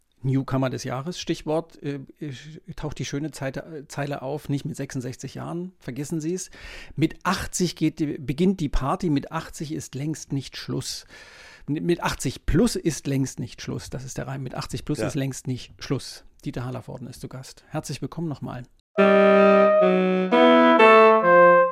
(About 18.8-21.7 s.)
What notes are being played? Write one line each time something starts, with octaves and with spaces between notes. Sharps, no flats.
G3 D#5
F#3
B3 E4
A3 A4
F3 C5